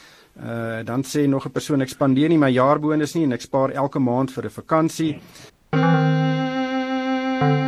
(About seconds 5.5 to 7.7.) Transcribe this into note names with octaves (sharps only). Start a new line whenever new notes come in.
D#3 C4
E3
D#3
D3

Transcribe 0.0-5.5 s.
Uh dan sê nog 'n persoon ek spandeer nie my jaarbonus nie en ek spaar elke maand vir 'n vakansie.